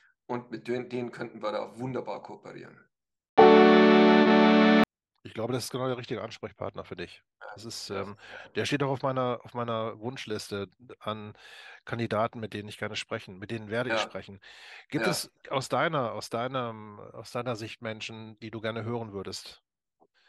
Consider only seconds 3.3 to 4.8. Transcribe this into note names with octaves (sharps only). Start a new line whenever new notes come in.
F#3 A3 D4 F#4 A4
F#3 A3 D4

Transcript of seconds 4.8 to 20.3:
Ich glaube, das ist genau der richtige Ansprechpartner für dich. Das ist, ähm, der steht auch auf meiner, auf meiner Wunschliste an Kandidaten, mit denen ich gerne sprechen, mit denen werde ja. ich sprechen. Gibt ja. es aus deiner, aus deinem, aus deiner Sicht Menschen, die du gerne hören würdest?